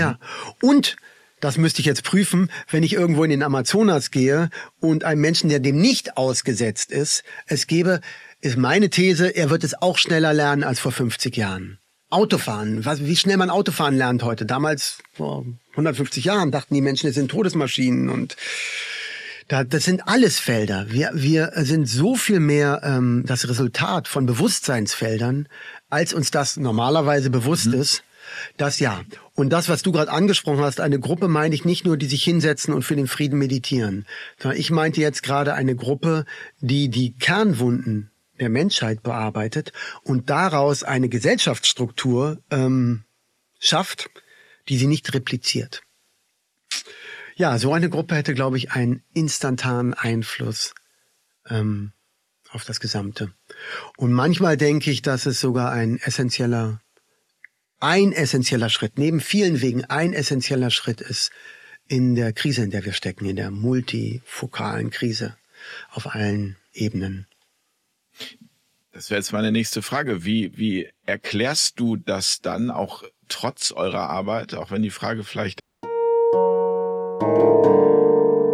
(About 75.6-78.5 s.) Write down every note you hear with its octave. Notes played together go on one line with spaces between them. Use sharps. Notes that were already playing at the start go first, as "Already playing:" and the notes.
A#4
F#3
A2 D#3 G#3
D3 F3
D3 G3 A3 A#3